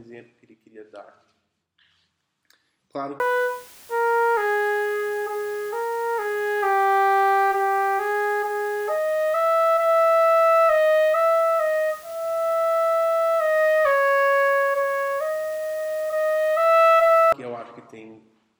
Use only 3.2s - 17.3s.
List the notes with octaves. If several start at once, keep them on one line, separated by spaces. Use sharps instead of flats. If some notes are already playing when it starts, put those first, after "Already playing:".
Already playing: B4
A#4
G#4
G#4
A#4
G#4
G4
G4
G#4
G#4
D#5
E5
E5
D#5
E5
D#5
E5
D#5
C#5
C#5
D#5
D#5
E5
E5